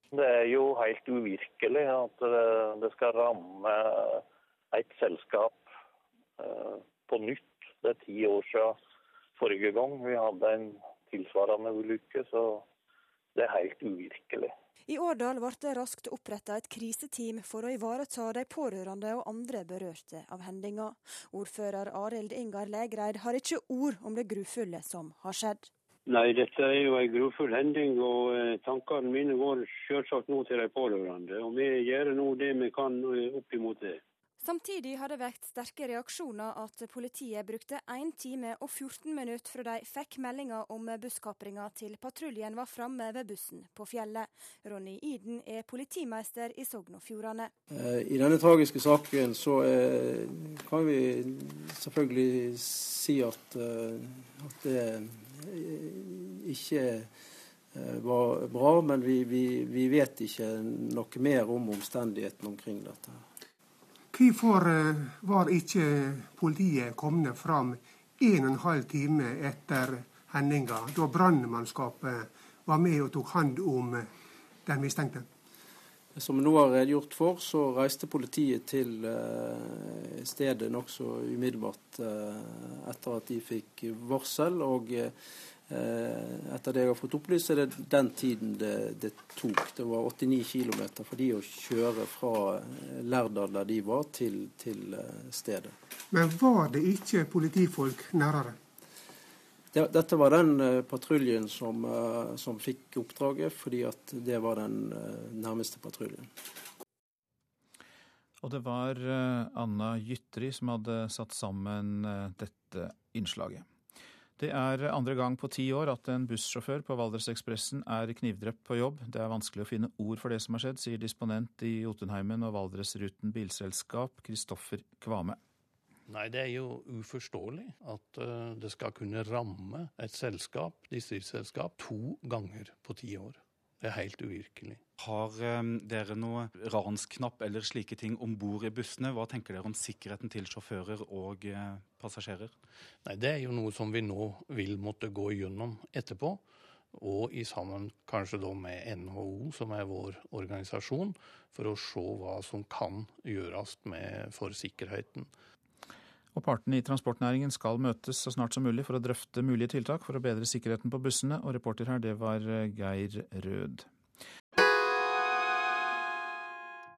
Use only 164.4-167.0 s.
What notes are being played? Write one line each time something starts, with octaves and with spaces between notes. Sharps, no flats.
F4 F#4 G#4 B4 F#5 G#5 D#6